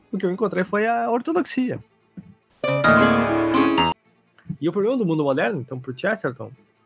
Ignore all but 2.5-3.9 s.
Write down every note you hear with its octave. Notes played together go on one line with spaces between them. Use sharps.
C#3 C5 D5
D2 A2 E3 A#3 D#5 D#6 F6
C4 G#4 D5
E4
C4 C#4 G#4
E2 A#5